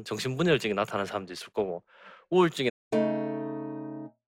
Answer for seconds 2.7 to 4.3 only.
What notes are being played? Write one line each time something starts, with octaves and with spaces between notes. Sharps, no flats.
C#3 A3 D#4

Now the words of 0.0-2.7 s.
정신분열증이 나타나는 사람도 있을 거고 우울증이